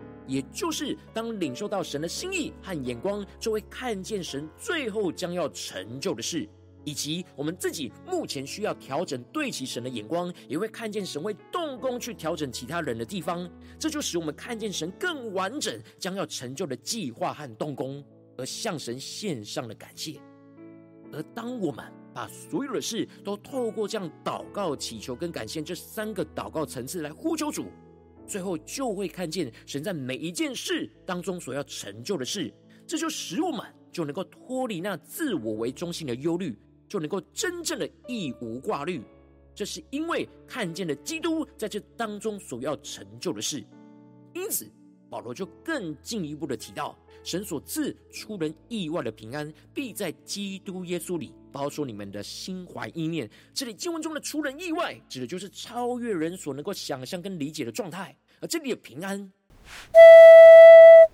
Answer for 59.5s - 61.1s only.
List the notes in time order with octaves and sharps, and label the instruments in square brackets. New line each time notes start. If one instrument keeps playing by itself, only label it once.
[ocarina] E5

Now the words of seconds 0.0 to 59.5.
也就是当领受到神的心意和眼光，就会看见神最后将要成就的事，以及我们自己目前需要调整对齐神的眼光，也会看见神会动工去调整其他人的地方，这就使我们看见神更完整将要成就的计划和动工，而向神献上了感谢。而当我们把所有的事都透过这样祷告、祈求跟感谢这三个祷告层次来呼求主。最后就会看见神在每一件事当中所要成就的事，这就使我们就能够脱离那自我为中心的忧虑，就能够真正的一无挂虑。这是因为看见了基督在这当中所要成就的事，因此保罗就更进一步的提到，神所赐出人意外的平安，必在基督耶稣里。包出你们的心怀意念，这里经文中的出人意外，指的就是超越人所能够想象跟理解的状态；而这里的平安，